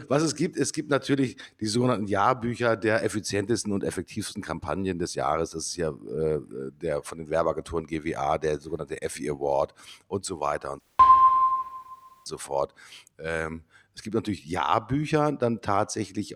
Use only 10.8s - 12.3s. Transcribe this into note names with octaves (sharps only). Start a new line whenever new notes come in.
C6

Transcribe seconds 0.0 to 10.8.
was es gibt, es gibt natürlich die sogenannten Jahrbücher der effizientesten und effektivsten Kampagnen des Jahres. Das ist ja äh, der von den Werbeagenturen GWA, der sogenannte Effie Award und so weiter und